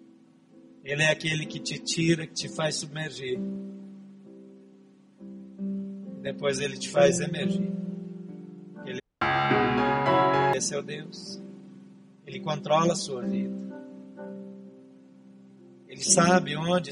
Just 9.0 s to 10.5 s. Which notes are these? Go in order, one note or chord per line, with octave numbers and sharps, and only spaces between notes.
C#2
B2 G#3
C#3 G#5
F#3 C#4 E4 B5
C#3 G#5